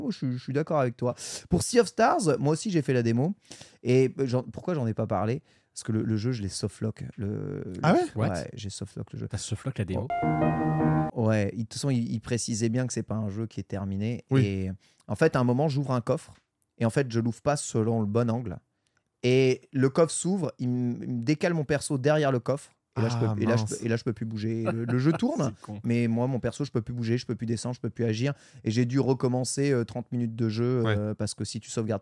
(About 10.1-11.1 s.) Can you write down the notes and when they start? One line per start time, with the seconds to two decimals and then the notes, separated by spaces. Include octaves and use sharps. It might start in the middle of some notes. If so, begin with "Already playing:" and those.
Already playing: F5
10.22 D#2
10.41 D#2 D#5
10.60 D#2
10.80 D#2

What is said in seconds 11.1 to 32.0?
Oh, ouais, de toute façon, il, il précisait bien que c'est pas un jeu qui est terminé. Oui. Et en fait, à un moment, j'ouvre un coffre. Et en fait, je l'ouvre pas selon le bon angle. Et le coffre s'ouvre, il me décale mon perso derrière le coffre. Et là, je Ah, peux, et là, je peux, et là, je peux plus bouger. Le, le jeu tourne, mais moi, mon perso, je peux plus bouger, je peux plus descendre, je peux plus agir. Et j'ai dû recommencer euh, 30 minutes de jeu euh, parce que si tu sauvegardes